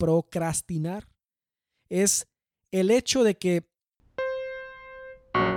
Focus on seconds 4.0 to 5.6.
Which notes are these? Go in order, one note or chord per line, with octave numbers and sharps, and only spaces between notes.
C5
A#1 F#2 F#4 C#6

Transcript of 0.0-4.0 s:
procrastinar, es el hecho de que